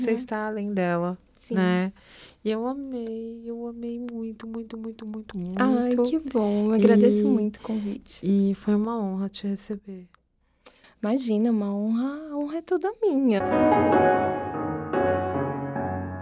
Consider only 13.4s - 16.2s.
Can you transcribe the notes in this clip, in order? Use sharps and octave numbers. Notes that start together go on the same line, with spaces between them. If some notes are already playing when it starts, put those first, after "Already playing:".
Already playing: G#2 C#4 F#4
B3 D#4
D#3 D#4 G#4
C#4 F#4
G#2
D#3
F#2 C#4 F#4
C#3
F#2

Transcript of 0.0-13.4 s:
você está além dela. Sim. Né? E eu amei, eu amei muito, muito, muito, muito, muito. Ai, que bom. Eu agradeço e, muito o convite. E foi uma honra te receber. Imagina, uma honra, a honra é toda minha.